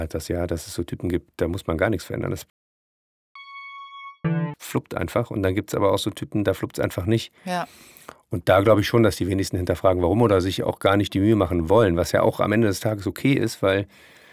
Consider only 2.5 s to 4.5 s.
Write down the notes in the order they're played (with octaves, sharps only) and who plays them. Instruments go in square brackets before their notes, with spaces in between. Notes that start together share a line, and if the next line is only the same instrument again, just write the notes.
[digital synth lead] C#6
[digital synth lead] D3 [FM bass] E3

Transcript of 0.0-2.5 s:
hat das ja, dass es so Typen gibt, da muss man gar nichts verändern, das